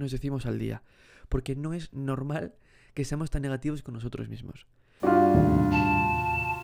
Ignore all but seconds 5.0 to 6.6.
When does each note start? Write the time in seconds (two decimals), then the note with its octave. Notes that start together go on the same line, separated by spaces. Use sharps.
5.03 G2 F4 F#4 D5
5.34 D#2 A2 C3
5.72 A5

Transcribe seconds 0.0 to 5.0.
nos decimos al día, porque no es normal que seamos tan negativos con nosotros mismos.